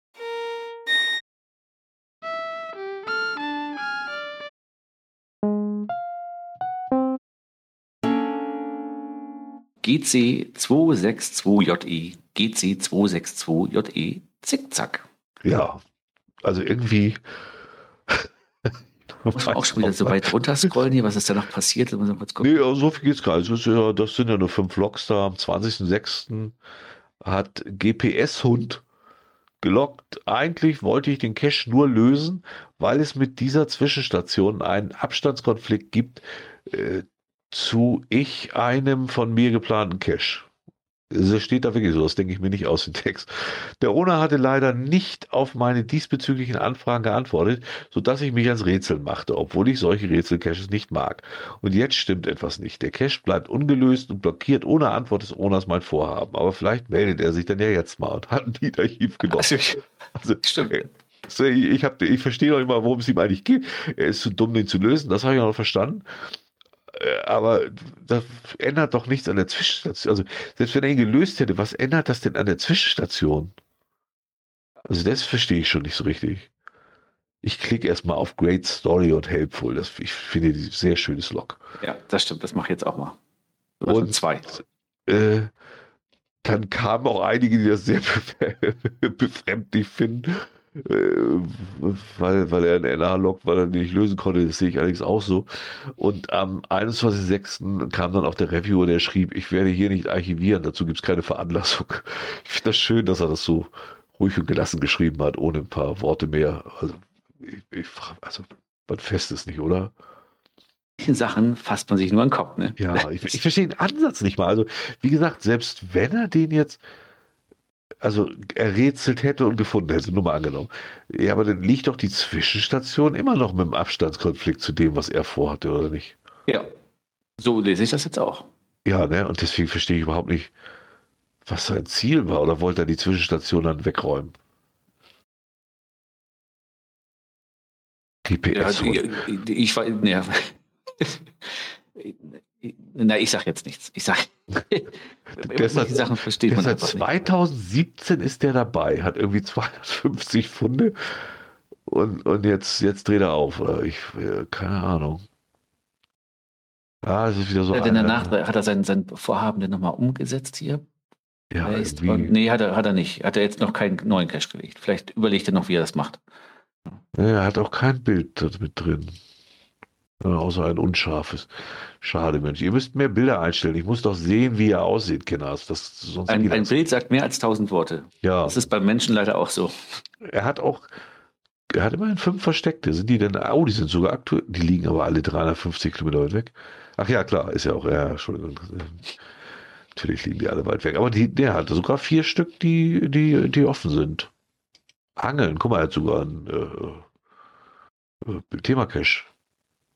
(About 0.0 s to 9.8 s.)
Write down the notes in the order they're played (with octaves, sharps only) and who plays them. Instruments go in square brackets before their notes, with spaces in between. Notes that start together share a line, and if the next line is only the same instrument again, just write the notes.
[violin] A#4
A#6
[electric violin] E5
G4
A4 F6
D4 A5
G#5 F6
D5
[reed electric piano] G#3
F5
F#5
C4
[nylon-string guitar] A#3 C#4 D4 A4